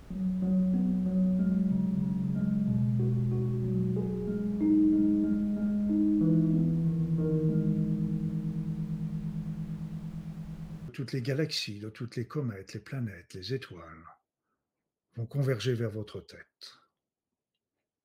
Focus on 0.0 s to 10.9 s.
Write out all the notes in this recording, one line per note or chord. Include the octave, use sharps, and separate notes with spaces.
F#3
F#3
B3
F#3
G#3
C#3
C#3
G#3
B2
F#4
F#4
F#3
G#4
G#3
D#4
G#3
G#3
G#3
D#4
E3
B3
D#3
D#3
G#3